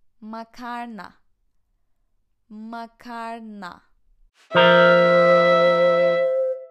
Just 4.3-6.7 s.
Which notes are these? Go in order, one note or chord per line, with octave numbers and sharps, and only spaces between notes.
F3 A#4 C5 E5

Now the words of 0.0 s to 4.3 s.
makarna makarna